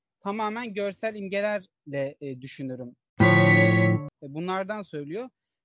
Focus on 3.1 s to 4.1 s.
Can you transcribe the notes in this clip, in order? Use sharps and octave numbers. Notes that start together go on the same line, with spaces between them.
A2 D3 F3 C#5 B6